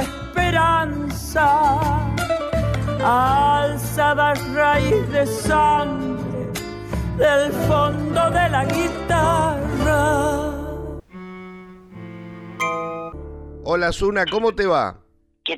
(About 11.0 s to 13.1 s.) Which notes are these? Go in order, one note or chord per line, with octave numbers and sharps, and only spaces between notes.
F#3
A2 F3
E3 C6 D#6 C7 D7